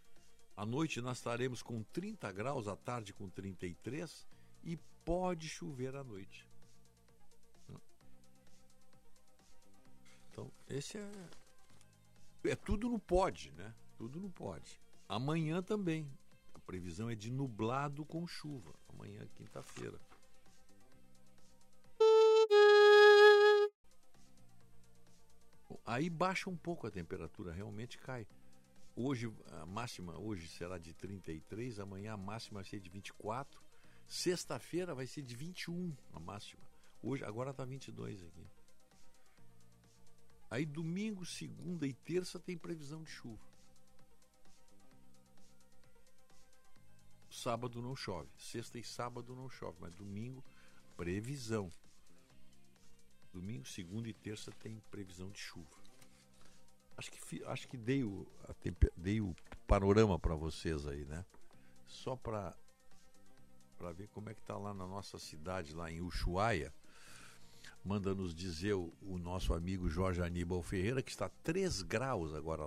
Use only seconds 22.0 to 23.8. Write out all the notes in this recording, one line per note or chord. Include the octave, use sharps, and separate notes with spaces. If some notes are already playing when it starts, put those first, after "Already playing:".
Already playing: A4
G#4